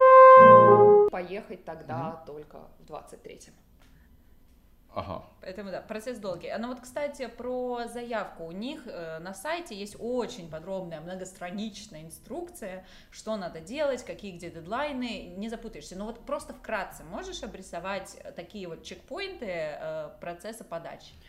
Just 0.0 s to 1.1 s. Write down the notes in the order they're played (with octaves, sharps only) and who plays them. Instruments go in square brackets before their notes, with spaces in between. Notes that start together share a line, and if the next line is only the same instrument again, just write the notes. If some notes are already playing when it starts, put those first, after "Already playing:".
Already playing: [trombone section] C5
A#2 F3 G#3
G#4